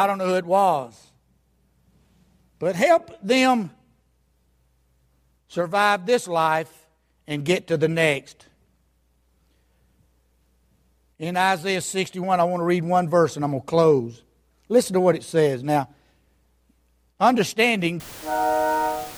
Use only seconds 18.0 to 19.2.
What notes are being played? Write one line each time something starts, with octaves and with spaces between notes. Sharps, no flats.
D#4 A#4 D#5 F#5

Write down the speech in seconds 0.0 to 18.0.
don't know who it was. But help them survive this life and get to the next. In Isaiah 61, I want to read one verse and I'm going to close. Listen to what it says. Now, understanding